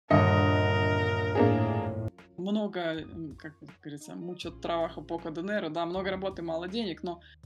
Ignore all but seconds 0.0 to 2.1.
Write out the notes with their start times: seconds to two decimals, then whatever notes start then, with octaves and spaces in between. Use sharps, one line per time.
0.10 D#1 G2 D3 A#4 D#5 C#7
1.35 A2 A#3 D4 G#4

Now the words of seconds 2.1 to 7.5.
много, как говорится, мучат траваха пока dinero, да, много работы, мало денег, но